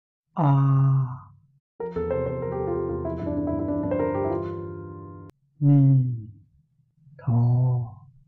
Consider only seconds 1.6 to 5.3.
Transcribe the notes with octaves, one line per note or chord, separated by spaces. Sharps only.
F3 A#4
E2 A4
C3 C5
E2 C5
F3 A#4
G4
E2 A4
F4
C3 G4
E2 F4
F3 E4
G2 E4
D4
D3 D4
E4
G2
E4
F3 D4
G2 D4
C5
D3 A#4
G2 G4
E4
E3 F4